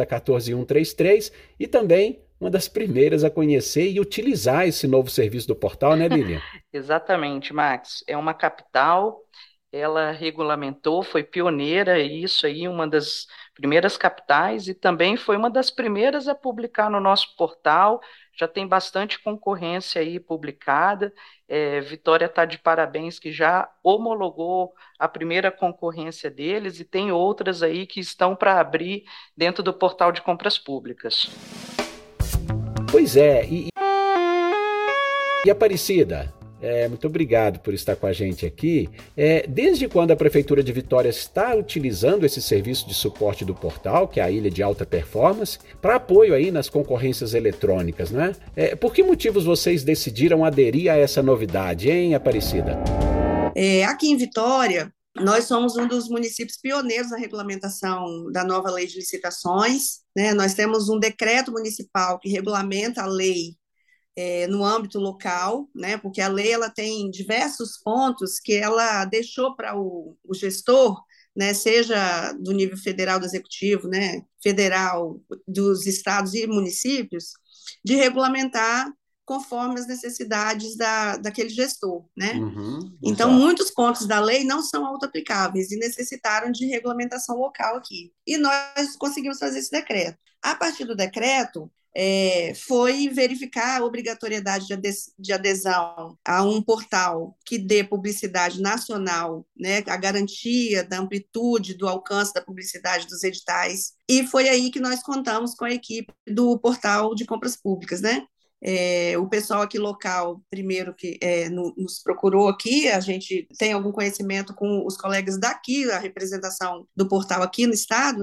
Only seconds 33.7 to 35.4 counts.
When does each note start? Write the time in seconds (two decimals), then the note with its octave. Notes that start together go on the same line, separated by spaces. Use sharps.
33.79 G4
34.15 F4
34.52 G#4
34.88 C#5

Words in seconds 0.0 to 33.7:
da 14133 e também uma das primeiras a conhecer e utilizar esse novo serviço do portal, né, Lilian? Exatamente, Max. É uma capital, ela regulamentou, foi pioneira, isso aí, uma das primeiras capitais, e também foi uma das primeiras a publicar no nosso portal. Já tem bastante concorrência aí publicada. É, Vitória está de parabéns que já homologou a primeira concorrência deles e tem outras aí que estão para abrir dentro do portal de compras públicas. Pois é, e,